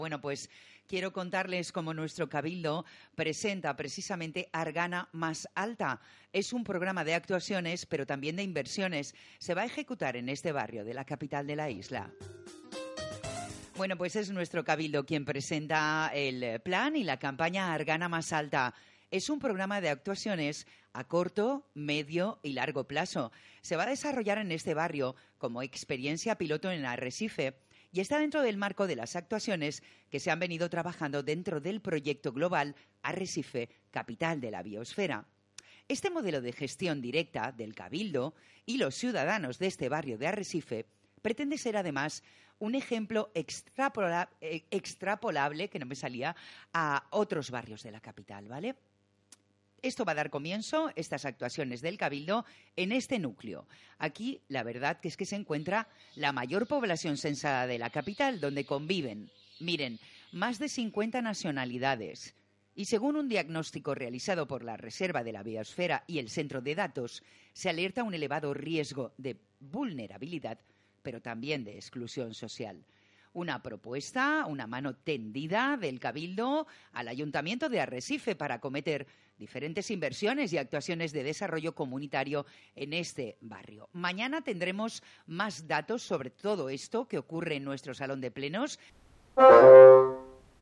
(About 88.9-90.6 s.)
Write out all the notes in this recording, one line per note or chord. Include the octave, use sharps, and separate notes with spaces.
C4
A#2
C3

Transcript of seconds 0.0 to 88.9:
Bueno, pues quiero contarles cómo nuestro cabildo presenta precisamente Argana Más Alta. Es un programa de actuaciones, pero también de inversiones. Se va a ejecutar en este barrio de la capital de la isla. Bueno, pues es nuestro cabildo quien presenta el plan y la campaña Argana Más Alta. Es un programa de actuaciones a corto, medio y largo plazo. Se va a desarrollar en este barrio como experiencia piloto en Arrecife y está dentro del marco de las actuaciones que se han venido trabajando dentro del proyecto global Arrecife, capital de la biosfera. Este modelo de gestión directa del cabildo y los ciudadanos de este barrio de Arrecife pretende ser además un ejemplo eh, extrapolable, que no me salía, a otros barrios de la capital, ¿vale? Esto va a dar comienzo, estas actuaciones del Cabildo, en este núcleo. Aquí, la verdad que es que se encuentra la mayor población censada de la capital, donde conviven, miren, más de 50 nacionalidades. Y según un diagnóstico realizado por la Reserva de la Biosfera y el Centro de Datos, se alerta un elevado riesgo de vulnerabilidad, pero también de exclusión social una propuesta, una mano tendida del Cabildo al Ayuntamiento de Arrecife para acometer diferentes inversiones y actuaciones de desarrollo comunitario en este barrio. Mañana tendremos más datos sobre todo esto que ocurre en nuestro salón de plenos.